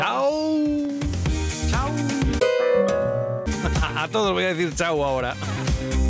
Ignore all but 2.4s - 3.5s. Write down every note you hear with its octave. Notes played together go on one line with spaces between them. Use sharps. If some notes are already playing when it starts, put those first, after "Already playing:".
B4 C5 D#5
B2 F#3 D5
G3
E2 G#3
B1 A#2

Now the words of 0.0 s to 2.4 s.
¡Chao! ¡Chao!